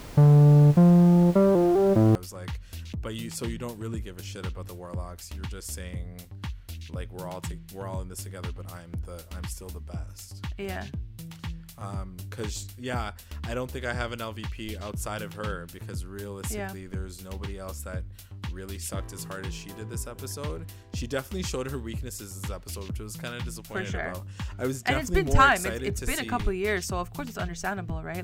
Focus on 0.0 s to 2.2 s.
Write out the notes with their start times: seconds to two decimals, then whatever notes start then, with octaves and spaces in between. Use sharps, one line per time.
0.17 D3
0.77 F3
1.35 G3
1.55 F3
1.75 G3
1.96 A2